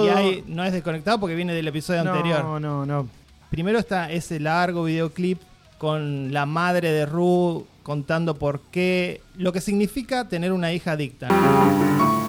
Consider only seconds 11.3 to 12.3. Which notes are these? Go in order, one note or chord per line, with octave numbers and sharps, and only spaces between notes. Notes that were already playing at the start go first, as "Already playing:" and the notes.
Already playing: F2 G3 C#6
C#3
G2
D3
A2 C#6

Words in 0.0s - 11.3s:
Y ahí no es desconectado porque viene del episodio no, anterior. no, no. Primero está ese largo videoclip con la madre de Rue contando por qué, lo que significa tener una hija adicta,